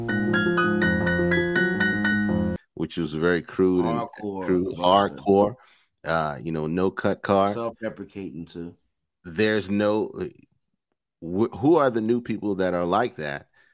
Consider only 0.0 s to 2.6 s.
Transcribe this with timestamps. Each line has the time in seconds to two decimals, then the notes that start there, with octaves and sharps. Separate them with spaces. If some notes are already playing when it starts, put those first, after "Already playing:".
Already playing: A#2
0.08 G#2 F#6 A#6
0.27 F3
0.33 F6 G#6
0.46 F3
0.57 D#6 F#6
0.63 G#2
0.82 F2 F#6 A#6
1.01 F2
1.06 F#6 A#6
1.19 F3
1.31 G#6 B6
1.37 F3
1.56 F#3 F#6 A#6
1.74 G#2
1.80 F#6 A#6
1.92 G#2
2.04 F#6 A#6
2.11 G#2
2.29 F2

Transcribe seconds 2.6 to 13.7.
which was very crude and Hardcore, crude hardcore Uh, you know, no cut cars. Self-deprecating too. There's no wh- who are the new people that are like that